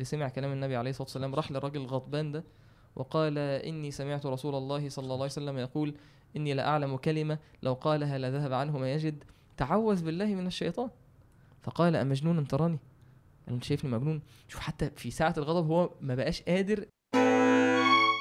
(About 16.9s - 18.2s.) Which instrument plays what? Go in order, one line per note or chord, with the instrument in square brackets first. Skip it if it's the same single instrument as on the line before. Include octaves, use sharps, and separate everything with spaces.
[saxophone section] A2 [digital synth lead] C4 [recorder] B4
[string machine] C#6